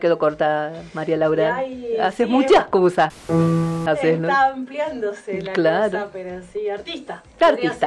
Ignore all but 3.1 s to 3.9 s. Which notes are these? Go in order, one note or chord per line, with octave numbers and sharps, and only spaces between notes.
E3